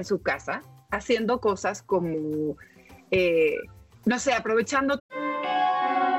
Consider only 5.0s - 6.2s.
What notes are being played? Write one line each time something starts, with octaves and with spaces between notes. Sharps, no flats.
D4 C5
F#4 G#5
C4 C#4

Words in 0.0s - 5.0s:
su casa haciendo cosas como, eh, no sé, aprovechando,